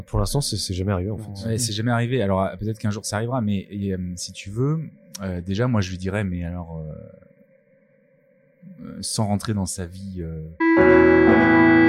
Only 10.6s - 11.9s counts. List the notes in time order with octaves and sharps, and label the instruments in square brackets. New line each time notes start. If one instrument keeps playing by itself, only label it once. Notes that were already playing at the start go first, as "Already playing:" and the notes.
Already playing: [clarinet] E4
[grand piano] E2 B2 F#3 C#4
A2 E3 B3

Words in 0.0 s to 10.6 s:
Pour l'instant, c'est c'est jamais arrivé, en fait. Ouais, c'est jamais arrivé. Alors euh, peut-être qu'un jour ça arrivera, mais et, euh, si tu veux, euh, déjà moi je lui dirais, mais alors sans rentrer dans sa vie euh,